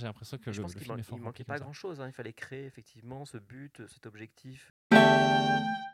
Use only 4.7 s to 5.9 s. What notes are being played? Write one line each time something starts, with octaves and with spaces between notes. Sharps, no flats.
E2 D3 A3 G4 E5 G5 A5 C#6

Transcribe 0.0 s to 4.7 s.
J'ai l'impression que je le, pense le film est fort il manquait pas ça. grand-chose. hein. Il fallait créer effectivement ce but, cet objectif.